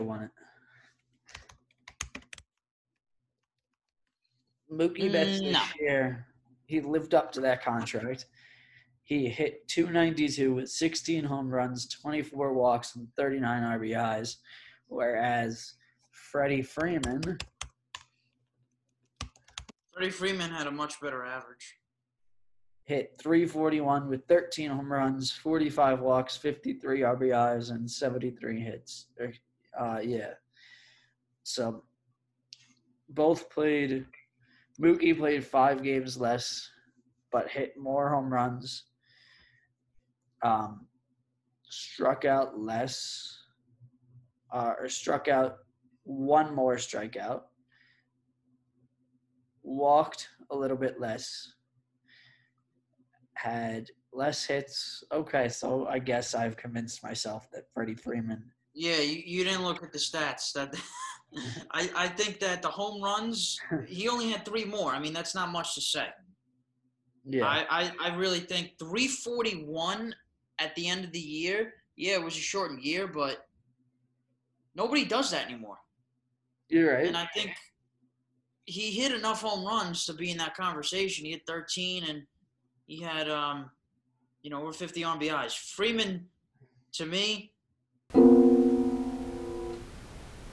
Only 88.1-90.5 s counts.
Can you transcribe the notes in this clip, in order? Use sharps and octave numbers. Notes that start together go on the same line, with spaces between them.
B3 C4 F4 A#4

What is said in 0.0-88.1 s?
have won it. Mookie Betts this No. year, he lived up to that contract. He hit 292 with 16 home runs, 24 walks, and 39 RBIs, whereas Freddie Freeman Freddie Freeman had a much better average. Hit 341 with 13 home runs, 45 walks, 53 RBIs, and 73 hits. Er, Uh, yeah. So both played. Mookie played five games less, but hit more home runs. Um, struck out less, uh, or struck out one more strikeout. Walked a little bit less had less hits. Okay, so I guess I've convinced myself that Freddie Freeman. Yeah, you, you didn't look at the stats. That I, I think that the home runs he only had three more. I mean, that's not much to say. Yeah, I, I, I really think 341 at the end of the year. Yeah, it was a shortened year, but nobody does that anymore. you're right. And I think he hit enough home runs to be in that conversation. He hit 13 and he had, um, you know, over 50 RBIs. Freeman, to me,